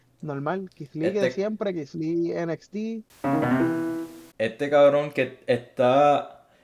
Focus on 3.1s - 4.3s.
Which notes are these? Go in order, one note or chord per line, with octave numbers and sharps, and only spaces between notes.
C#3
D#3
B2
C3
E3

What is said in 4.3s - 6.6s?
Este cabrón que está.